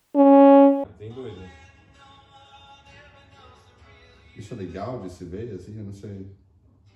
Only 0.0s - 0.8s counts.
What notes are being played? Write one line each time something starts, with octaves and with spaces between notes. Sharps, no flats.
C#4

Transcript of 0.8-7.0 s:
Tem dois, né? Isso é legal de se ver, assim, eu não sei.